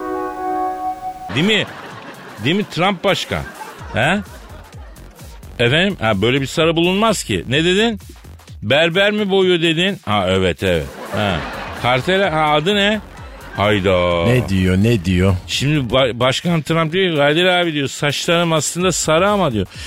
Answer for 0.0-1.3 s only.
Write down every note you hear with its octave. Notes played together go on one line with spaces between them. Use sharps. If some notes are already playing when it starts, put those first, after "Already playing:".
Already playing: D#4 F#4 B4
G#5
D#4 F#4 C#5 F#5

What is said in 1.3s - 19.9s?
Değil mi? Değil mi Trump başkan? He? Efendim? Ha, böyle bir sarı bulunmaz ki. Ne dedin? Berber mi boyuyor dedin? Ha evet evet. Ha. Kartel ha, adı ne? Hayda. Ne diyor ne diyor? Şimdi ba- Başkan Trump diyor ki Kadir abi diyor saçlarım aslında sarı ama diyor.